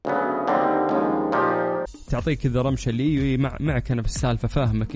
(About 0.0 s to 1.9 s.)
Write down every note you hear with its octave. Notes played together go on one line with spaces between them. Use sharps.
D2 C#3 F#3 B3
D#2 D3 G3 C4 D#4
D#2 C#3 F3 G#3 C#4
A#2 F3 A#3 D#4 G4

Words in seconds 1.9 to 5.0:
تعطيك كذا رمشه مع معك أنا في السالفه فاهمك.